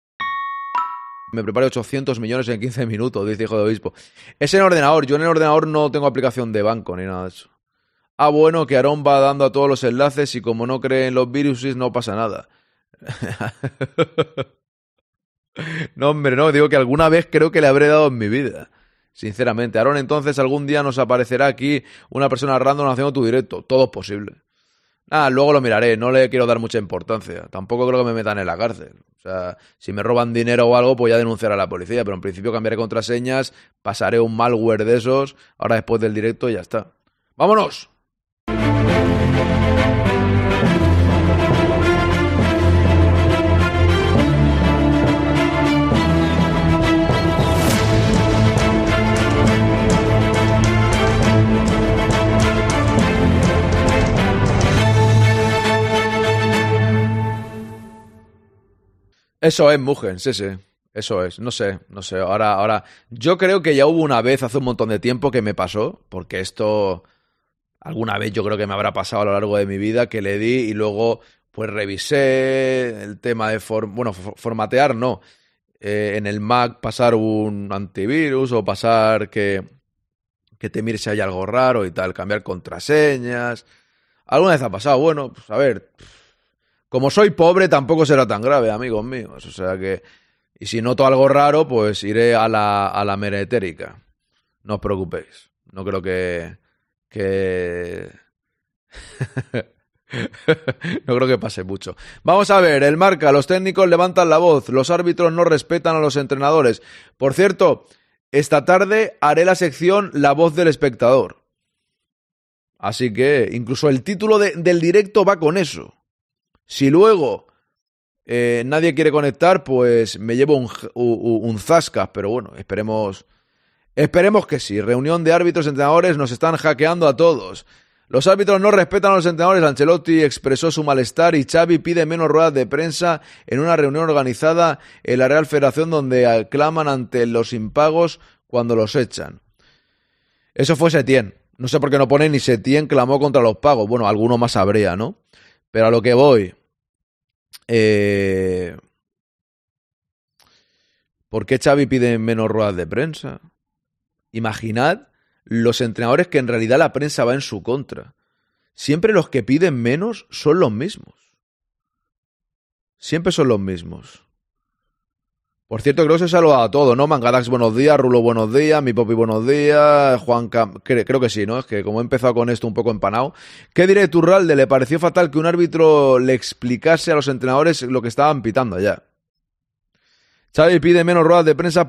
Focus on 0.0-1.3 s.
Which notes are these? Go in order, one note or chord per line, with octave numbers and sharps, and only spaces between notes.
C#6 A#6
B5 E6